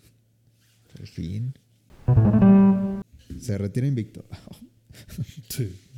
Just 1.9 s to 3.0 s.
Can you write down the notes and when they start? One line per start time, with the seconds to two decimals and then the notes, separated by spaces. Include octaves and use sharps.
2.08 B2
2.16 A2
2.25 G#3
2.33 A3
2.42 G3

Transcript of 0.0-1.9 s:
Por fin.